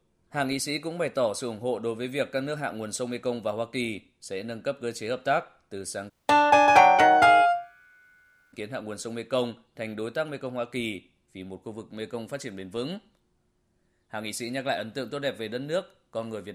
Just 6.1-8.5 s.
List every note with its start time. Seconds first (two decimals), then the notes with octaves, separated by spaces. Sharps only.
6.29 D4 A5
6.52 D4 G#5
6.68 G#5
6.76 F#3 G5
6.99 D#3 F#5
7.22 G#4 F5